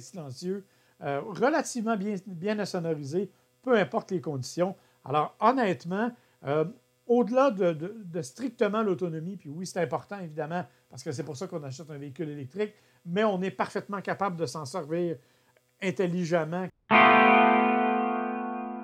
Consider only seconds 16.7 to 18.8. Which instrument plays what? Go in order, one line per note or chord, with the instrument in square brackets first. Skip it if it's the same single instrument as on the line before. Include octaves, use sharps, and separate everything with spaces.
[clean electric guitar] A3 B3 F4 G4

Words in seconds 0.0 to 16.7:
silencieux, euh, relativement bien, bien assonorisé, peu importe les conditions. Alors, honnêtement, euh, au-delà de, strictement l'autonomie, puis oui, c'est important évidemment, parce que c'est pour ça qu'on achète un véhicule électrique, mais on est parfaitement capable de s'en servir intelligemment